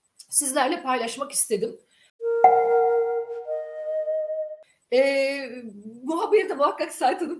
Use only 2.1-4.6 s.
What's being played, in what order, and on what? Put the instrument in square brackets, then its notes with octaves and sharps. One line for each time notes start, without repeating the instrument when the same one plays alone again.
[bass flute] A#4
[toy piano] F#5
[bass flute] D#5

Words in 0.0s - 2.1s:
sizlerle paylaşmak istedim.